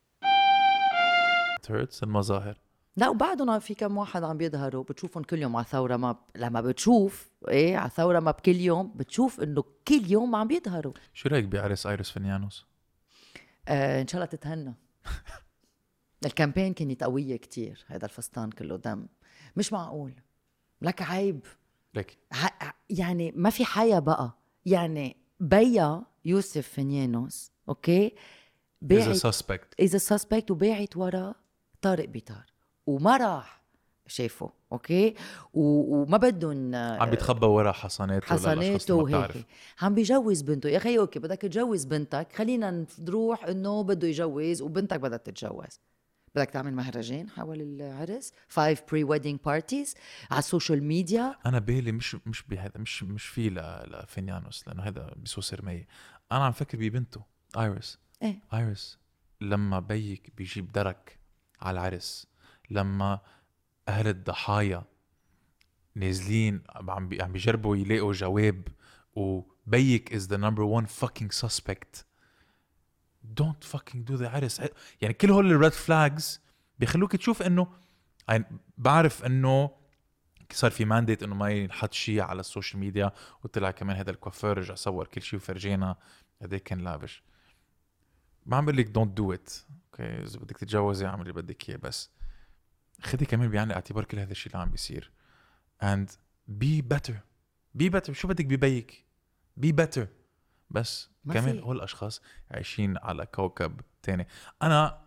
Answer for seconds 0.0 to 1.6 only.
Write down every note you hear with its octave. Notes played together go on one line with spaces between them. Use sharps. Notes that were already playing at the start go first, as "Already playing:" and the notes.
G5
F5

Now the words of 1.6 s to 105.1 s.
it hurts المظاهر لا وبعدهم في كم واحد عم بيظهروا بتشوفهم كل يوم على ثورة ما ب... لما بتشوف إيه على ثورة ما بكل يوم بتشوف إنه كل يوم عم بيظهروا. شو رأيك بعرس آيرس فينيانوس؟ آه إن شاء الله تتهنى. الكامبين كانت قوية كتير هذا الفستان كله دم. مش معقول. لك عيب. ليك ع- يعني ما في حياة بقى. يعني بيا يوسف فينيانوس أوكي؟ Is a باعت suspect. اذا سسبكت وباعت ورا طارق بيطار. وما راح شافه أوكي؟ و... وما بدهم عم بيتخبى ورا حصاناته حصاناته وهيك. عم بيجوز بنته. يا أخي أوكي بدك تجوز بنتك خلينا نروح إنه بده يجوز وبنتك بدها تتجوز. بدك تعمل مهرجان حول العرس five pre-wedding parties على ال social media أنا بالي مش مش بهذا مش مش في لفينيانوس لأنه هذا بسوس رمية. أنا عم فكر ببنته ايريس إيه. ايريس لما بيك بيجيب درك على العرس لما أهل الضحايا نازلين عم عم بيجربوا يلاقوا جواب وبيك is the number one fucking suspect. Don't fucking do the عرس. يعني كل هول ال red flags بيخلوك تشوف إنه يعني بعرف إنه صار في mandate إنه ما ينحط شيء على ال social media وطلع كمان هذا الكوافير رجع صور كل شيء وفرجينا. قد إيه كان لابش ما عم بقول لك don't do it okay إذا بدك تتجوزي اعمل اللي بدك إياه بس خدي كمان بعين الاعتبار كل هذا الشيء اللي عم بيصير. And be better. Be better. شو بدك ببيك؟ Be better. بس ما كمان. هول الأشخاص عايشين على كوكب تاني. أنا